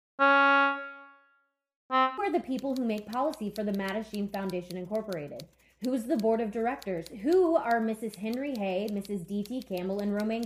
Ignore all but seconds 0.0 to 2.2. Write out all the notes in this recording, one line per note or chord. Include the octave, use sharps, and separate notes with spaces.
C#4
C4